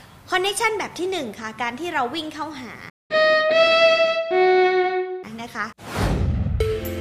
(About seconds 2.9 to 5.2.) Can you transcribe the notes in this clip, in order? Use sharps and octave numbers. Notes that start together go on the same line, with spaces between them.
D#5
E5
F#4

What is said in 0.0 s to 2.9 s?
connection แบบที่ 1 ค่ะ การที่เราวิ่งเข้าหา